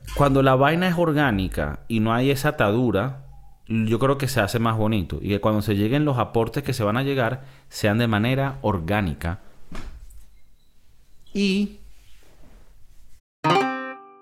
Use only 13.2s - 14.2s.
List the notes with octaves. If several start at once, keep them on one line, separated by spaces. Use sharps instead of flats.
D#3
F3
G4
C4